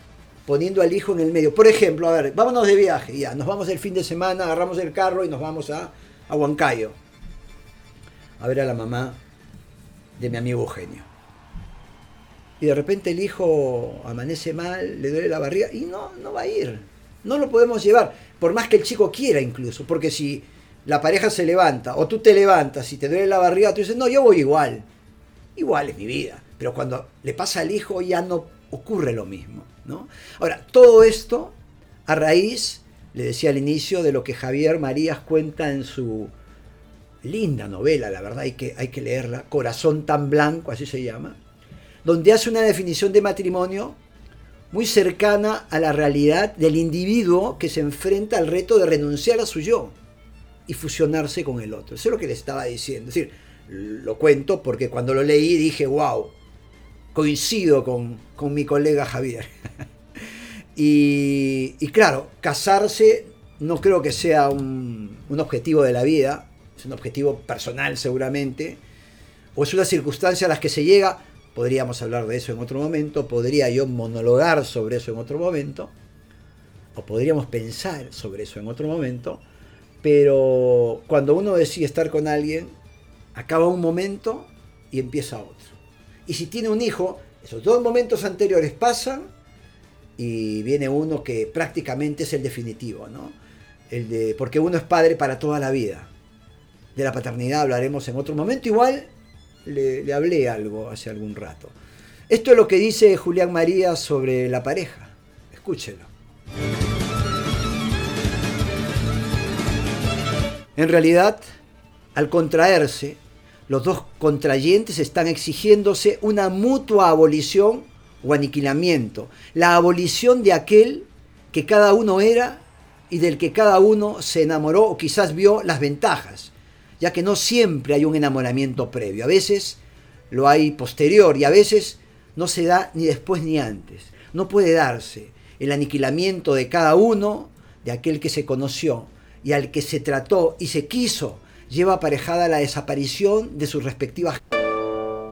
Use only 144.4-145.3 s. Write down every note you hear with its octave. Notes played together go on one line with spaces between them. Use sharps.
A2 D5